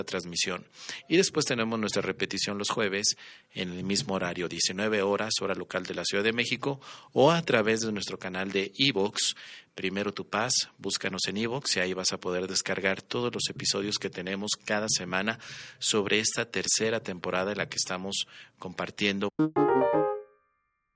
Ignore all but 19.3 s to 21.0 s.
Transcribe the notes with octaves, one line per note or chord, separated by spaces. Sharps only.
D#3
D3 F4 G#4
G4 A#4
C3
A#4 D5
D#3 G#4 C5